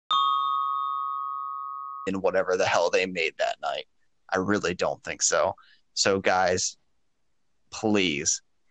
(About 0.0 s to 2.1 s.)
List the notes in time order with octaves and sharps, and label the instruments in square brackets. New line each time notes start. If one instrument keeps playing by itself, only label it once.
[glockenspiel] C#6 D#6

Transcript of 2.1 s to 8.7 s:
in whatever the hell they made that night. I really don't think so. So guys, please,